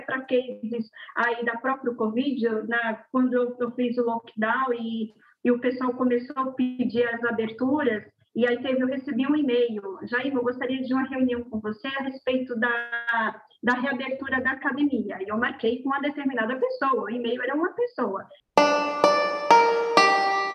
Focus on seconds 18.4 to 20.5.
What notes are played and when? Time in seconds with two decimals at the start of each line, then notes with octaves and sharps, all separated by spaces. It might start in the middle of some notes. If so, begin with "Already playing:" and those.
18.57 D4
19.04 D5
19.51 A#4
19.97 G4